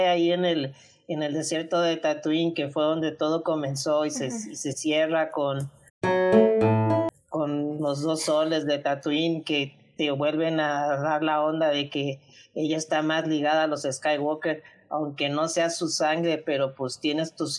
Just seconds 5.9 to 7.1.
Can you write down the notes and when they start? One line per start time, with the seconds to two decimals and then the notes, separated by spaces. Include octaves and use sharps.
6.03 F#3
6.32 A3
6.61 A2
6.90 E4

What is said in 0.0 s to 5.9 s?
ahí en el, en el desierto de Tatooine, que fue donde todo comenzó y se, y se cierra con,